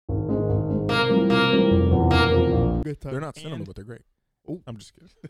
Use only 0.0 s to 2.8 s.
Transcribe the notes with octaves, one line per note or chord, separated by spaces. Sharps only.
G#1
G#2 D#3 G#3
G#1
G#2 D#3 G#3
C3 A#3
E3 G3 C4 F4
C3 A#3
E3 G3 C4 F4
F1
E2 C3 F3
F1 A#3
E2 C3 F3
A#1